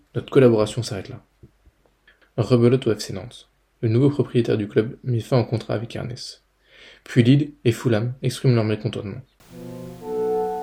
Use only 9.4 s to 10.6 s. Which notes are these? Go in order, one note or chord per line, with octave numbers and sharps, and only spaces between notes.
B2 F3
B1 A4 F#5